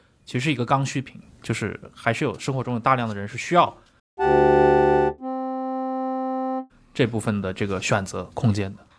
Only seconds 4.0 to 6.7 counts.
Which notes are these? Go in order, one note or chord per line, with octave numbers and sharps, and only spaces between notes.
D2 G4 F#5 A5
C4